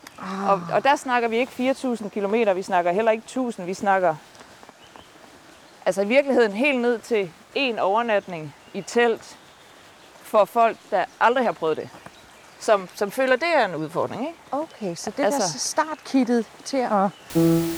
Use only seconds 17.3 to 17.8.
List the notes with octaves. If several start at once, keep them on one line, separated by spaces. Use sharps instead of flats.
E3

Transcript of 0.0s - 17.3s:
ah, Og, og der snakker vi ikke 4.000 km, vi snakker heller ikke 1.000, vi snakker altså i virkeligheden helt ned til en overnatning i telt for folk, der aldrig har prøvet det. Som, som føler, det er en udfordring, ikke? okay, så det Altså- der startkittet til at...